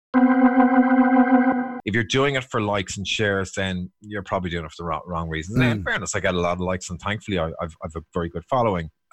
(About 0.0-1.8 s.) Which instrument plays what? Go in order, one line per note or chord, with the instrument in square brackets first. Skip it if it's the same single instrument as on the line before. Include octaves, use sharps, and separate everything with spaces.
[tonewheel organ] B3 C4